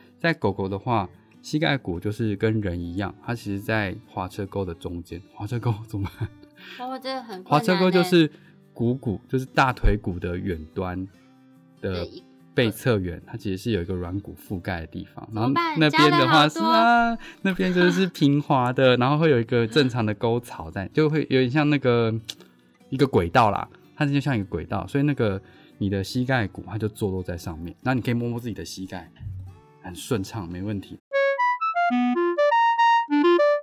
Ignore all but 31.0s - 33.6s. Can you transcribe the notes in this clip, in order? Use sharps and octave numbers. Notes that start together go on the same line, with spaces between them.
C#5
B5
E6
F5
B3
F4
D5
A#5
A#5
D4
F4
D5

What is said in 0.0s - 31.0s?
在狗狗的话，膝盖骨就是跟人一样，它其实在滑车沟的中间。滑车沟怎么办？哦，这个很滑车沟就是股骨，就是大腿骨的远端的背侧缘，它其实是有一个软骨覆盖的地方，然后那边的话是啊，那边就是 平滑的，然后会有一个正常的沟槽在，就会有点像那个一个轨道啦，它就像一个轨道，所以那个你的膝盖骨它就坐落在上面，那你可以摸摸自己的膝盖。很顺畅，没问题。